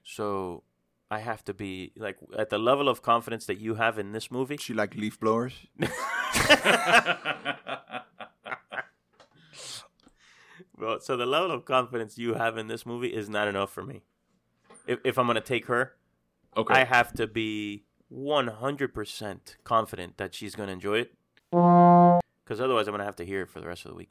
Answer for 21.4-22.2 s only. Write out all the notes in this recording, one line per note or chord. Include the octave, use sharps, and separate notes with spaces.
F3